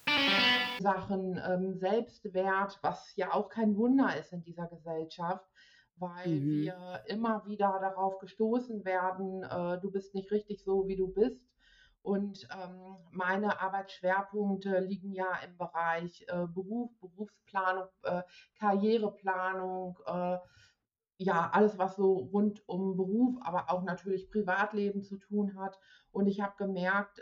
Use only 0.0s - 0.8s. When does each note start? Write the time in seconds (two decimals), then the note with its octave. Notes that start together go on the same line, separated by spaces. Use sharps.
0.08 D4
0.18 C#4
0.27 G3
0.37 B3